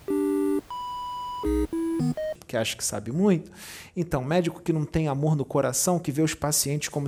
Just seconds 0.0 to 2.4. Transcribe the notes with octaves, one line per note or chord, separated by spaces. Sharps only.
D4 G4
B5
B1 D#4 G#4
E4
D#3 B3
D#5